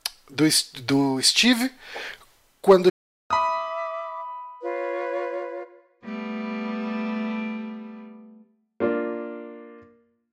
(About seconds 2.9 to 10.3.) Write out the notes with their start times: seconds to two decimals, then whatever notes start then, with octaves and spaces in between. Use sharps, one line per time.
3.30 E5 B5 D6 D#6
4.61 F4 B4 C#5
6.04 G3 A3 B3
8.80 A#3 D4 F4